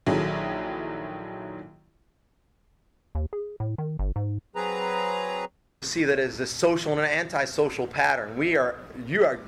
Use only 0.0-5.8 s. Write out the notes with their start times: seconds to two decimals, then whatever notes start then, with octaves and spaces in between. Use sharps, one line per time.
0.06 A#1 D#3 F#3 E4 G#4 A4
3.15 D#2
3.33 G#4
3.60 A2
3.78 D#3
3.99 G1
4.16 G#2
4.56 F#3 C4 G#4 B4 A#5